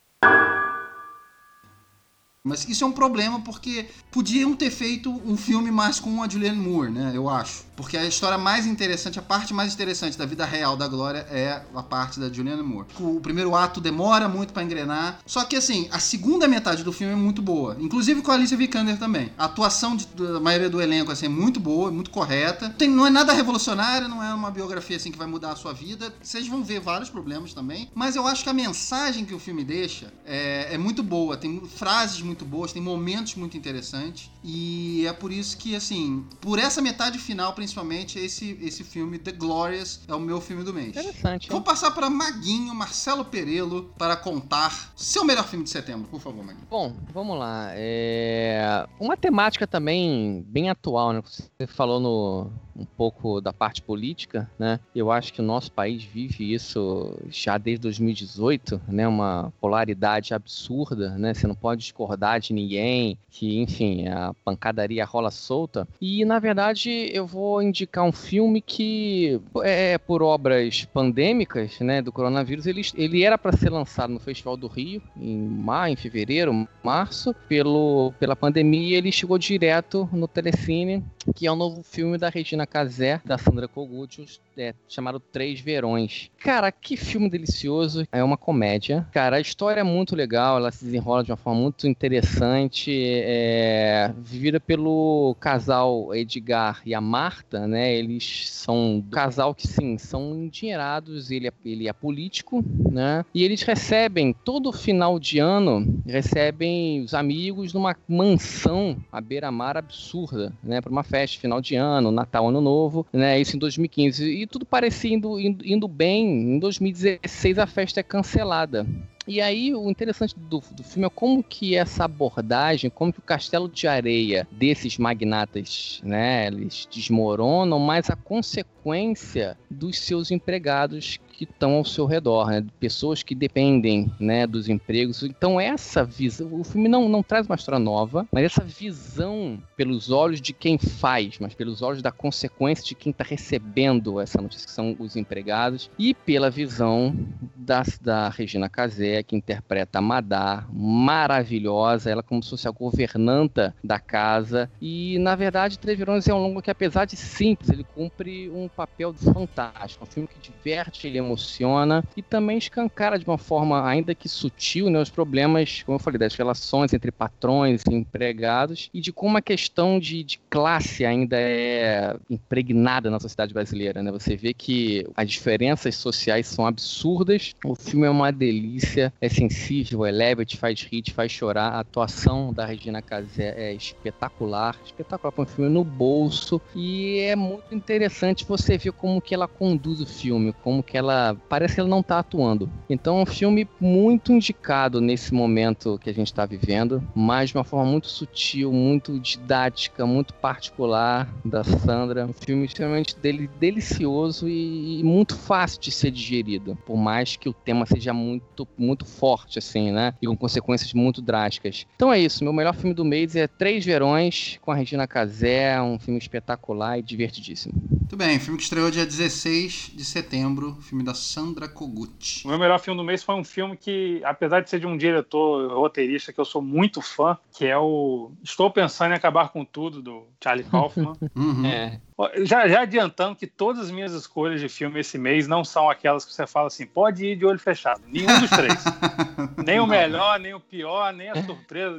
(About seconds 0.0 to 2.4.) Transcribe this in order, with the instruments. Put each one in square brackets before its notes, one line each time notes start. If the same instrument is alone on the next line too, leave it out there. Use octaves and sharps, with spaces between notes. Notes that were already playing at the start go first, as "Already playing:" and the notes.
[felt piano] D6 F#6 G#6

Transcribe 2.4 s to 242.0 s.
Mas isso é um problema, porque podiam ter feito um filme mais com a Julianne Julianne Moore, né? Eu acho. Porque a história mais interessante, a parte mais interessante da vida real da Glória é a parte da Julianne Moore. O primeiro ato demora muito para engrenar. Só que, assim, a segunda metade do filme é muito boa. Inclusive com a Alicia Vikander também. A atuação de, da maioria do elenco, assim, é muito boa, muito correta. Tem, não é nada revolucionário, não é uma biografia, assim, que vai mudar a sua vida. Vocês vão ver vários problemas também. Mas eu acho que a mensagem que o filme deixa é, é muito boa. Tem frases muito boas, tem momentos muito interessantes. E é por isso que, assim, por essa metade final, principalmente principalmente esse, esse filme The Glorious é o meu filme do mês. Interessante. Vou passar para Maguinho, Marcelo Perelo, para contar seu melhor filme de setembro, por favor, Maguinho. Bom, vamos lá. É... Uma temática também bem atual, né? Você falou no, um pouco da parte política, né? Eu acho que o nosso país vive isso já desde 2018, né? Uma polaridade absurda, né? Você não pode discordar de ninguém, que, enfim, a pancadaria rola solta. E, na verdade, eu vou indicar um filme que, é, por obras pandêmicas, né, do coronavírus, ele, ele era para ser lançado no Festival do Rio, em maio, em fevereiro, março. Pelo, pela pandemia, ele chegou direto no Telecine, que é o novo filme da Regina Casé, da Sandra Kogut, é, chamado Três Verões. Cara, que filme delicioso. É uma comédia. Cara, a história é muito legal, ela se desenrola de uma forma muito interessante. É, vivida pelo casal Edgar e a Marta, né? Eles são um casal que, sim, são endinheirados. Ele é, ele é político, né? E eles recebem, todo final de ano, recebem os amigos numa mansão à beira-mar absurda, né? Para uma festa final de ano, Natal, Ano Novo, né? Isso em 2015. E tudo parecia indo, indo, indo bem. Em 2016 a festa é cancelada. E aí o interessante do, do filme é como que essa abordagem, como que o castelo de areia desses magnatas, né, eles desmoronam, mas a consequência dos seus empregados que estão ao seu redor, né? Pessoas que dependem, né, dos empregos. Então essa visão, o filme não, não traz uma história nova, mas essa visão pelos olhos de quem faz, mas pelos olhos da consequência de quem está recebendo essa notícia, que são os empregados, e pela visão da, da Regina Casé, que interpreta a Madá, maravilhosa, ela como se fosse a governanta da casa, e na verdade Três Verões é um longo que apesar de simples, ele cumpre um papel fantástico, um filme que diverte, ele emociona e também escancara de uma forma ainda que sutil né, os problemas, como eu falei, das relações entre patrões e empregados e de como a questão de, de classe ainda é impregnada na sociedade brasileira. Né? Você vê que as diferenças sociais são absurdas, o filme é uma delícia, é sensível, é leve, te faz rir, te faz chorar. A atuação da Regina Casé é espetacular, espetacular para um filme no bolso e é muito interessante você ver como que ela conduz o filme, como que ela parece que ela não tá atuando. Então é um filme muito indicado nesse momento que a gente está vivendo, mas de uma forma muito sutil, muito didática, muito particular da Sandra. Um filme extremamente del delicioso e, e, muito fácil de ser digerido, por mais que o tema seja muito, muito forte, assim, né? E com consequências muito drásticas. Então é isso, meu melhor filme do mês é Três Verões, com a Regina Casé, um filme espetacular e divertidíssimo. Muito bem, filme que estreou dia 16 de setembro, filme da da Sandra Kogut. O meu melhor filme do mês foi um filme que, apesar de ser de um diretor roteirista que eu sou muito fã, que é o Estou Pensando em Acabar com Tudo, do Charlie Kaufman. uhum. é. já, já adiantando que todas as minhas escolhas de filme esse mês não são aquelas que você fala assim, pode ir de olho fechado. Nenhum dos três. nem o melhor, nem o pior, nem a surpresa.